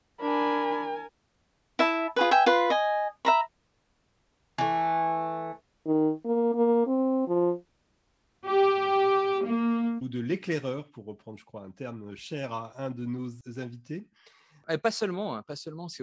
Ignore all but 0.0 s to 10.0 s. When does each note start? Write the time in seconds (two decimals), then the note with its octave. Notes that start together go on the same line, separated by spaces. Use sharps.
0.21 D4 A#4 G#5 B5
1.79 E4 E5 A5
2.16 F4 G#4 B4
2.31 E5 G5 G#5
2.46 F4 B4 C6
2.70 D#5 G#5
3.25 E5 A#5 B5
4.58 E3 A3
5.86 D#3
6.25 A#3
6.55 A#3
6.87 C4
7.27 F3
8.46 G4
9.43 A#3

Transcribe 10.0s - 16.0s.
ou de l'éclaireur, pour reprendre, je crois, un terme cher à un de nos invités. Pas seulement, hein, pas seulement. C'est